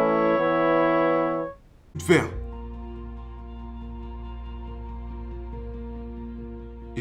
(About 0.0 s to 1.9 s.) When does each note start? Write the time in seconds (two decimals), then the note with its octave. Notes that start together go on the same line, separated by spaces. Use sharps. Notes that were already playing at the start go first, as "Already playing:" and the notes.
Already playing: E3 A3 C#4 E4 C#5
0.37 E3 B3 E4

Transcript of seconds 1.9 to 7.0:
de faire? Et